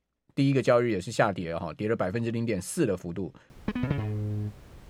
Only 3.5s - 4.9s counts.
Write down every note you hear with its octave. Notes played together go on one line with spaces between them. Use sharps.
G#3
B3
B2
C#3
G#2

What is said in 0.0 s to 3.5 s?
第一个交易日也是下跌哈，跌了百分之零点四的幅度。